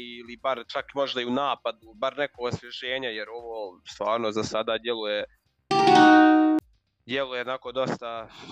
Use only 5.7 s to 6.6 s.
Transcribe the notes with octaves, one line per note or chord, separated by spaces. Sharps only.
G4
A#4
F#4
D#4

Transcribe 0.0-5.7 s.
ili bar čak možda i u napadu, bar neko osvježenje jer ovo stvarno za sada djeluje